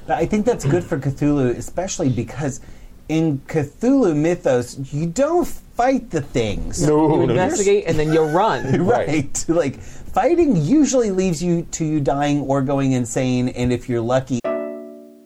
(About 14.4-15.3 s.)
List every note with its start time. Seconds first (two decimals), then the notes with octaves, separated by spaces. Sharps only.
14.44 A#3 D4 F#4 D5 E5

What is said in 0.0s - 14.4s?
I think that's good for Cthulhu, especially because in Cthulhu mythos, you don't fight the things. No, You investigate and then you run. Right. like fighting usually leaves you to you dying or going insane, and if you're lucky,